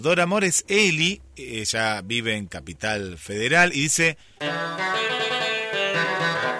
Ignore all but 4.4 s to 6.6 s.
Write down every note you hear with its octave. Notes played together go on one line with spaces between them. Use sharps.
D3
E3
F#3
A3
B3
A3
B3
A3
G3
E3
F#3
E3
A2
B2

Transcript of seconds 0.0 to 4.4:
Dora Amor es Eli, ella vive en Capital Federal y dice,